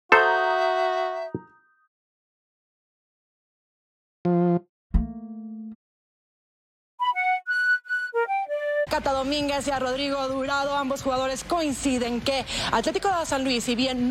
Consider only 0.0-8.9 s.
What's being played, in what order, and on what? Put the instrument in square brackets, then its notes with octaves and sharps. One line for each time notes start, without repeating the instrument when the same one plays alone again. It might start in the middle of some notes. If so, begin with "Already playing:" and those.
[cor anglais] F#4 [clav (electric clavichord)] A4 C5 [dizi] E5 [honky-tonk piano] A#5 D#6 G6
[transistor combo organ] F3
[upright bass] A3 A#3
[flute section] B5
F#5
F#6
F#6
A#4
G5
D5